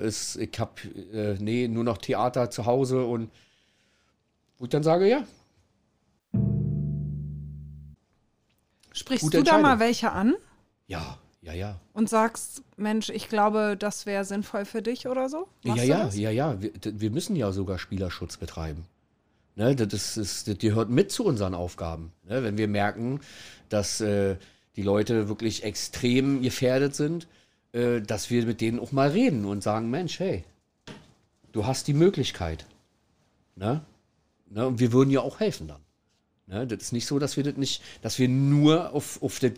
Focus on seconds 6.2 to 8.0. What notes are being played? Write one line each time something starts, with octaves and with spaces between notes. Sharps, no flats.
D2 A#2 G3 A3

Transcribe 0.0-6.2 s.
Es, ich habe, äh, nee, nur noch Theater zu Hause und wo ich dann sage, ja,